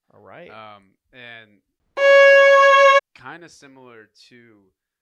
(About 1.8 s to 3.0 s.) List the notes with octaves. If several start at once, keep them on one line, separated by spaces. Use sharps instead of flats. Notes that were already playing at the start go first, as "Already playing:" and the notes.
C#5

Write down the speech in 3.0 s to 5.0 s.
kind of similar to